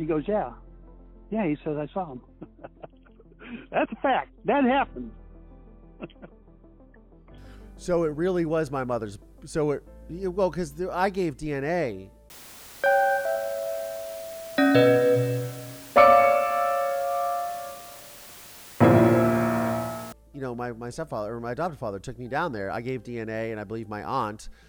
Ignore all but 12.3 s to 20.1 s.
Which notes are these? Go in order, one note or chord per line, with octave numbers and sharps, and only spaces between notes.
C#5 G5 G6
E5
C#4 D5
B2 B4 D#5
C#5 D5 F5 D6 E6 C#7
A#1 D#2 A#2 E4 C5 E5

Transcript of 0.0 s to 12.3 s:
He goes, yeah. Yeah, he says, I saw them. That's a fact. That happened. So it really was my mother's. So it well because I gave DNA.